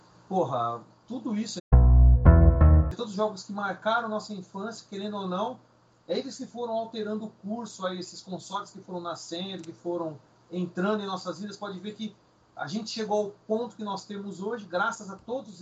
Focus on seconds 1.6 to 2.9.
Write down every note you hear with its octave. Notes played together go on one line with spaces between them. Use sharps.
B1
B1 E2
D#2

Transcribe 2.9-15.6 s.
é todos os jogos que marcaram nossa infância, querendo ou não, é eles que foram alterando o curso aí, esses consoles que foram nascendo, que foram entrando em nossas vidas. Pode ver que a gente chegou ao ponto que nós temos hoje, graças a todos